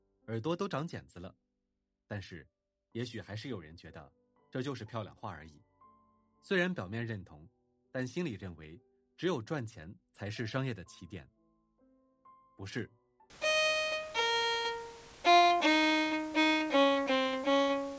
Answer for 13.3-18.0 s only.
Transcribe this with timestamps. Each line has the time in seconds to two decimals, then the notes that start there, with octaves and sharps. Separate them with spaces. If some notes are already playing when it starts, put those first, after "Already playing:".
13.42 D#5
14.15 A#4
15.25 F4
15.62 D#4
16.35 D#4
16.72 C#4
17.08 C4
17.45 C#4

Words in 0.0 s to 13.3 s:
耳朵都长茧子了。但是，也许还是有人觉得这就是漂亮话而已。虽然表面认同，但心里认为只有赚钱才是商业的起点。不是，